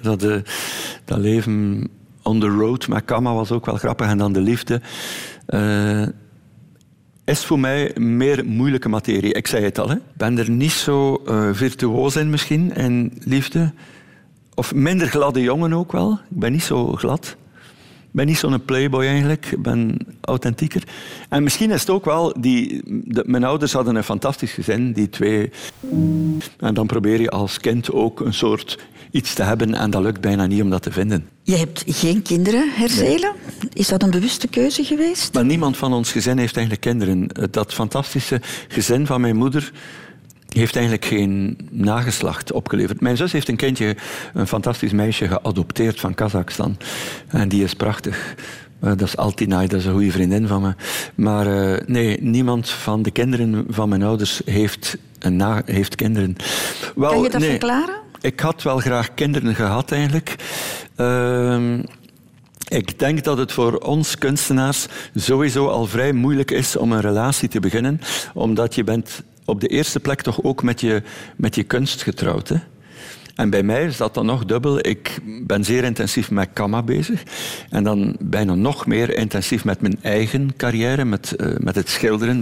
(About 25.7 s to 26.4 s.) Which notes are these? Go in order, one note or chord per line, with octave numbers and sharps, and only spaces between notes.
C4
G2 E3 D#4
D#3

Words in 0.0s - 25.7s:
Dat, uh, dat leven on the road met Kama was ook wel grappig. En dan de liefde. Uh, is voor mij meer moeilijke materie. Ik zei het al. Ik ben er niet zo uh, virtuoos in misschien, in liefde. Of minder gladde jongen ook wel. Ik ben niet zo glad. Ik ben niet zo'n playboy eigenlijk. Ik ben authentieker. En misschien is het ook wel... Die, de, mijn ouders hadden een fantastisch gezin, die twee.